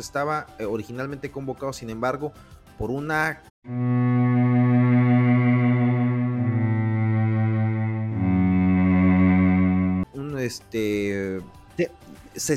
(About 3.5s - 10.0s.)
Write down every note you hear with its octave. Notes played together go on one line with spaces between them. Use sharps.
B2
A2
F#2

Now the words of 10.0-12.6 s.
un, este, se